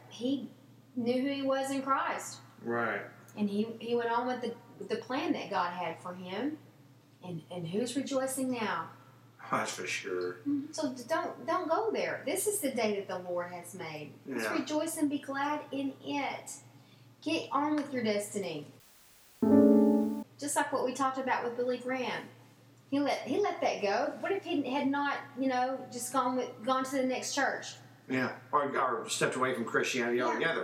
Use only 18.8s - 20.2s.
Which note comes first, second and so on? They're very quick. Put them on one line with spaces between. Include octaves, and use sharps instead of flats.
A3 G#4 C#4 D4